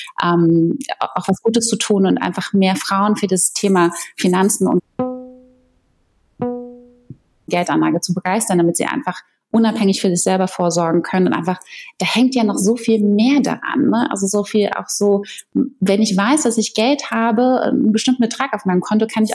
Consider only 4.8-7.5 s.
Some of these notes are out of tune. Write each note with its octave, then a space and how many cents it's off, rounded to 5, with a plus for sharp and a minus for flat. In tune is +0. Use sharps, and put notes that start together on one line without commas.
B3 +45
B3 -20